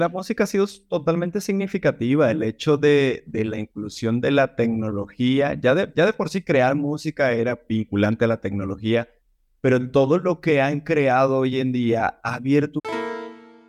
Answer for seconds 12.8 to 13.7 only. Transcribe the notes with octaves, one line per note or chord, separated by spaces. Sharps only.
A#3 E4 A4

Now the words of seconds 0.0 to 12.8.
la música ha sido totalmente significativa. El hecho de, la inclusión de la tecnología, ya de, ya de por sí crear música era vinculante a la tecnología, pero todo lo que han creado hoy en día ha abierto